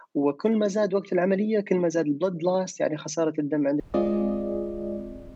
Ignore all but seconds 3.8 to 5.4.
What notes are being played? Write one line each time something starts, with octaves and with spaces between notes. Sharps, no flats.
G#3 C4 F4 G#4 D5 D#5